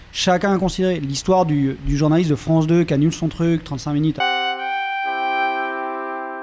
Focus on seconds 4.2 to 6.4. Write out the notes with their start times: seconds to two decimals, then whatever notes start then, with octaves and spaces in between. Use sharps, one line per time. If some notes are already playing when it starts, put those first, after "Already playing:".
Already playing: C4 G4 F#5
4.58 G5
5.05 C4 E4 G4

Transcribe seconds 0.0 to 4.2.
chacun a considéré l'histoire du, journaliste de France 2 qui annule son truc 35 minutes